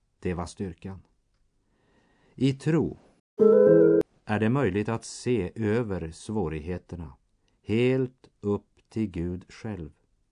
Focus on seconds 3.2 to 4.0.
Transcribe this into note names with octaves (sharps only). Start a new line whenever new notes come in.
G#3 A4
B4
E3 C5
A#4